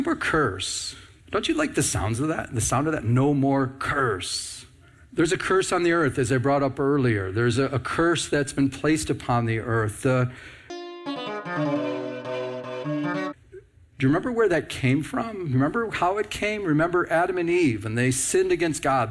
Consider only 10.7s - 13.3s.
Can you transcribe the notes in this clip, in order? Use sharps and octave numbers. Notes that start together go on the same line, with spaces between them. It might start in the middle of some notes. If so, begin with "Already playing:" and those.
Already playing: F4
C#4
B3
G#3
F3
D3
C#3
B2
B2
B2
D3
F3
F#3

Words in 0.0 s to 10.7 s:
No more curse. Don't you like the sounds of that? The sound of that? No more curse. There's a curse on the earth, as I brought up earlier. There's a, a curse that's been placed upon the earth.